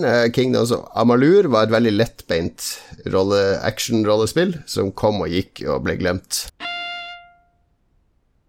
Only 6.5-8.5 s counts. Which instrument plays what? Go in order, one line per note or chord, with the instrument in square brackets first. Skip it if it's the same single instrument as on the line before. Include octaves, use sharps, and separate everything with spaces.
[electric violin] F5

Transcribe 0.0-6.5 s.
Eh, Kingdoms of Amalur var et veldig lettbeint rolle, action-rollespill som kom og gikk og ble glemt.